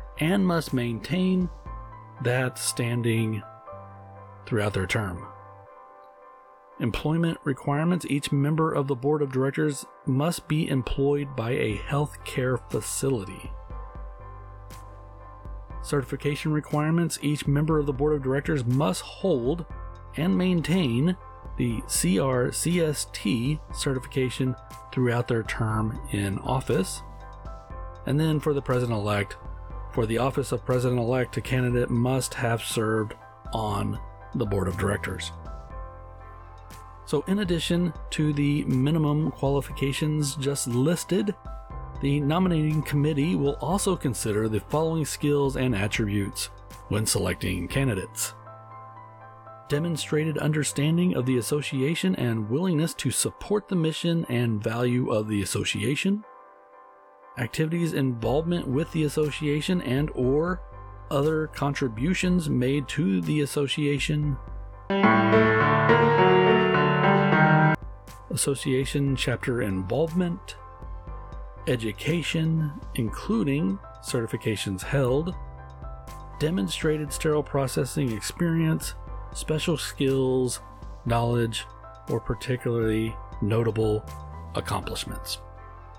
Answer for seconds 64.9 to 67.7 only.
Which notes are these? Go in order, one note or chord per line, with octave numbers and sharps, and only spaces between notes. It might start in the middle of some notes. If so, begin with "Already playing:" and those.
Already playing: G3
A2
A3
D3
A#3
F#3
A3
D3
G3
D#3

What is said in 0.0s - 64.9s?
and must maintain that standing throughout their term. Employment requirements each member of the board of directors must be employed by a healthcare facility. Certification requirements each member of the board of directors must hold and maintain the CRCST certification throughout their term in office. And then for the president elect, for the office of president elect, a candidate must have served on the board of directors. So, in addition to the minimum qualifications just listed, the nominating committee will also consider the following skills and attributes when selecting candidates demonstrated understanding of the association and willingness to support the mission and value of the association, activities involvement with the association and or other contributions made to the association,